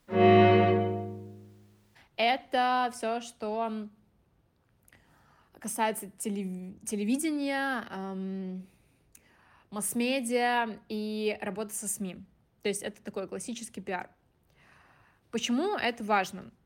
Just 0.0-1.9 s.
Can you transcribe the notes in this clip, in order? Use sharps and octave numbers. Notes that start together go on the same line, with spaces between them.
G#2 F#3 A#3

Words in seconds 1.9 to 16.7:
Это все, что касается телев... телевидения, эм, масс-медиа и работы со СМИ. То есть это такой классический пиар. Почему это важно?